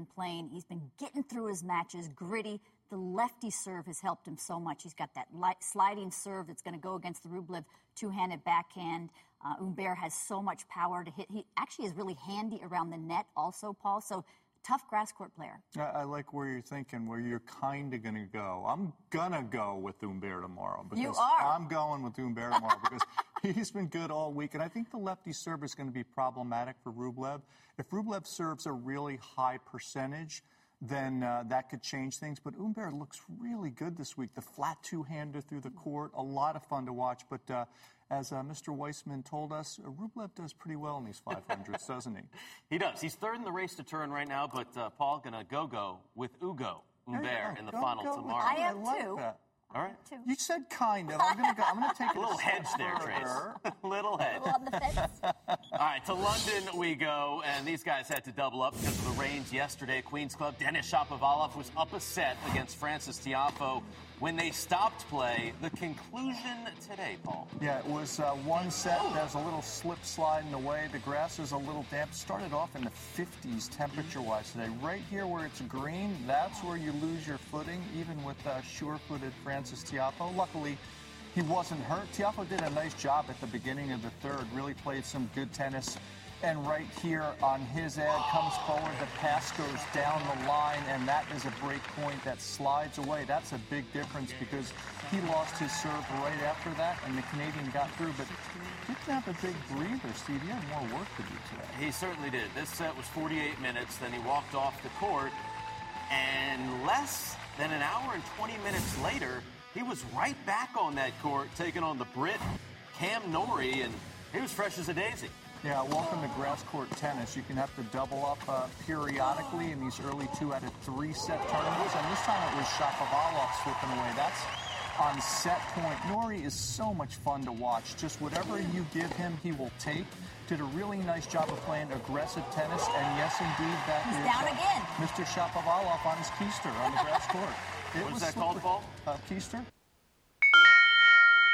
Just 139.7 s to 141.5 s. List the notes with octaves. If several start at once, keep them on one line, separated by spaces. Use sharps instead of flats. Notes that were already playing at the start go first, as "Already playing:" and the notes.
C#7
F6
A#6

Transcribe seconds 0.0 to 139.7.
playing. He's been getting through his matches, gritty. The lefty serve has helped him so much. He's got that light, sliding serve that's going to go against the Rublev two-handed backhand. Uh, Humbert has so much power to hit. He actually is really handy around the net, also, Paul. So tough grass court player. I, I like where you're thinking, where you're kind of going to go. I'm going to go with Humbert tomorrow. Because You are. I'm going with Humbert tomorrow because he's been good all week. And I think the lefty serve is going to be problematic for Rublev. If Rublev serves a really high percentage, then uh, that could change things. But Humbert looks really good this week. The flat two-hander through the court, a lot of fun to watch. But uh, as uh, Mr. Weissman told us, uh, Rublev does pretty well in these 500s, doesn't he? He does. He's third in the race to Turin right now, but uh, Paul gonna go go with Ugo Humbert Yeah, in the go- final go tomorrow. I am like too. that. All right. Too. You said kind of. I'm gonna go. I'm gonna take A little hedge there, further. Trace. Little hedge. On the fence. All right, to London we go, and these guys had to double up because of the rains yesterday. At Queens Club, Denis Shapovalov was up a set against Francis Tiafoe. When they stopped play, the conclusion today, Paul. Yeah, it was uh, one set. There's a little slip slide in the way. The grass is a little damp. Started off in the 50s temperature-wise today. Right here where it's green, that's where you lose your footing, even with uh, sure-footed Francis Tiafoe. Luckily, he wasn't hurt. Tiafoe did a nice job at the beginning of the third. Really played some good tennis. And right here on his ad comes forward. The pass goes down the line, and that is a break point that slides away. That's a big difference because he lost his serve right after that, and the Canadian got through, but didn't have a big breather, Steve. He had more work to do today. He certainly did. This set was 48 minutes, then he walked off the court, and less than an hour and 20 minutes later, he was right back on that court, taking on the Brit Cam Norrie, and he was fresh as a daisy. Yeah, welcome to grass court tennis. You can have to double up uh, periodically in these early two out of three set tournaments, and this time it was Shapovalov slipping away. That's on set point. Norrie is so much fun to watch. Just whatever you give him, he will take. Did a really nice job of playing aggressive tennis, and yes, indeed, that He's is, down uh, again. Mr. Shapovalov on his keister on the grass court. It What was was that called, slippery. Paul? Uh, keister,